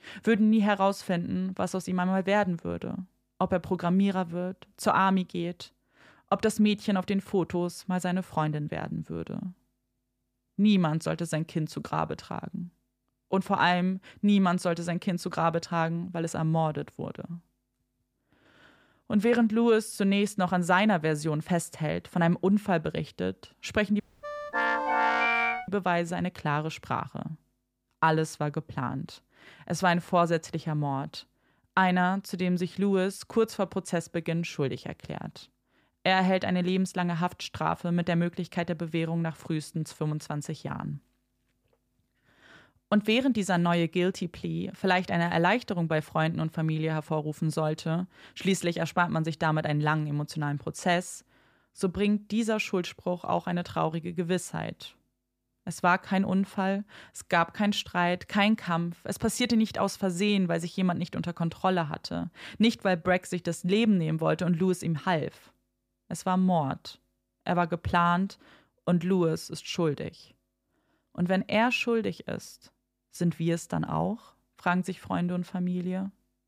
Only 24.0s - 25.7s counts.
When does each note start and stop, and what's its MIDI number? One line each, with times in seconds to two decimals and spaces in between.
24.23 24.48 74
24.53 24.78 58
24.53 25.24 62
24.53 25.24 72
24.53 24.74 93
24.87 25.57 58
24.87 25.61 78
24.87 25.08 81
25.20 25.51 98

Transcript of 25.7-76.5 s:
Beweise eine klare Sprache. Alles war geplant. Es war ein vorsätzlicher Mord. Einer, zu dem sich Lewis kurz vor Prozessbeginn schuldig erklärt. Er erhält eine lebenslange Haftstrafe mit der Möglichkeit der Bewährung nach frühestens 25 Jahren. Und während dieser neue Guilty Plea vielleicht eine Erleichterung bei Freunden und Familie hervorrufen sollte, schließlich erspart man sich damit einen langen emotionalen Prozess, so bringt dieser Schuldspruch auch eine traurige Gewissheit. Es war kein Unfall, es gab keinen Streit, kein Kampf, es passierte nicht aus Versehen, weil sich jemand nicht unter Kontrolle hatte, nicht weil Breck sich das Leben nehmen wollte und Louis ihm half. Es war Mord. Er war geplant und Louis ist schuldig. Und wenn er schuldig ist, sind wir es dann auch? fragen sich Freunde und Familie.